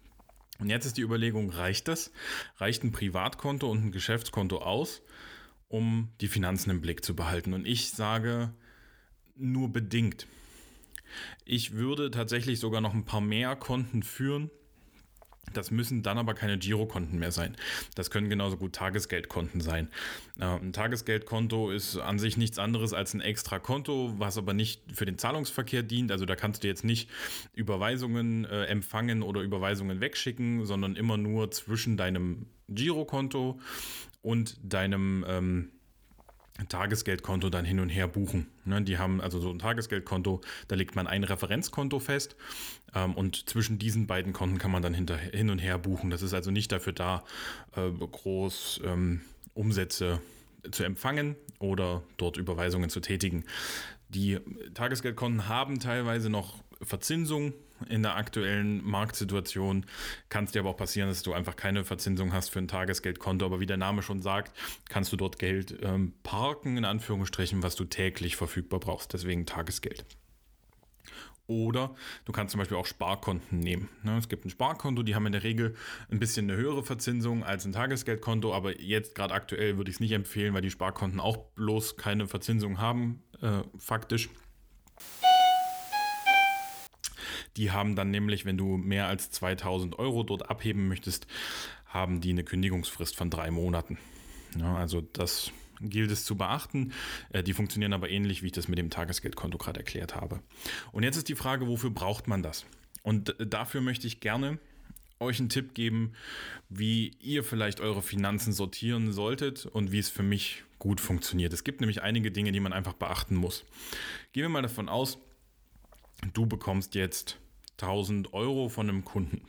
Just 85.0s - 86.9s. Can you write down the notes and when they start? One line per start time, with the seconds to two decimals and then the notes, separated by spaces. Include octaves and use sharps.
85.23 F#5
85.92 G#5
86.26 G5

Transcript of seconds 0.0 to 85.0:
Und jetzt ist die Überlegung, reicht das? Reicht ein Privatkonto und ein Geschäftskonto aus, um die Finanzen im Blick zu behalten? Und ich sage nur bedingt. Ich würde tatsächlich sogar noch ein paar mehr Konten führen, das müssen dann aber keine Girokonten mehr sein. Das können genauso gut Tagesgeldkonten sein. Äh, ein Tagesgeldkonto ist an sich nichts anderes als ein extra Konto, was aber nicht für den Zahlungsverkehr dient. Also da kannst du jetzt nicht Überweisungen äh, empfangen oder Überweisungen wegschicken, sondern immer nur zwischen deinem Girokonto und deinem ähm, Tagesgeldkonto dann hin und her buchen. Ne, die haben also so ein Tagesgeldkonto, da legt man ein Referenzkonto fest ähm, und zwischen diesen beiden Konten kann man dann hin und her buchen. Das ist also nicht dafür da, äh, groß ähm, Umsätze zu empfangen oder dort Überweisungen zu tätigen. Die Tagesgeldkonten haben teilweise noch Verzinsung in der aktuellen Marktsituation. Kann es dir aber auch passieren, dass du einfach keine Verzinsung hast für ein Tagesgeldkonto. Aber wie der Name schon sagt, kannst du dort Geld ähm, parken, in Anführungsstrichen, was du täglich verfügbar brauchst. Deswegen Tagesgeld. Oder du kannst zum Beispiel auch Sparkonten nehmen. Ne, es gibt ein Sparkonto, die haben in der Regel ein bisschen eine höhere Verzinsung als ein Tagesgeldkonto, aber jetzt gerade aktuell würde ich es nicht empfehlen, weil die Sparkonten auch bloß keine Verzinsung haben, äh, faktisch.